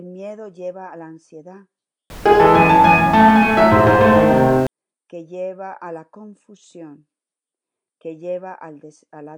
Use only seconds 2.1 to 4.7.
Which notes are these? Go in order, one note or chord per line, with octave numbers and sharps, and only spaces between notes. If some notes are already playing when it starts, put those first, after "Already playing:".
G#3 G#4
E3 A4
F#2 G#5
E3 A5
F#2 G#5
F#2
A3 A5
A3
G#5
A3
F#3 E5
G#2 C5
G#2 C5
A3 C5
D#3
C3